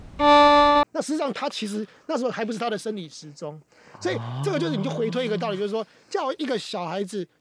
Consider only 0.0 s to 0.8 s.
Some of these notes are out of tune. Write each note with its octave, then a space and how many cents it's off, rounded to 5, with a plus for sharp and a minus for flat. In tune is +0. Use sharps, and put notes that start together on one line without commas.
D4 -10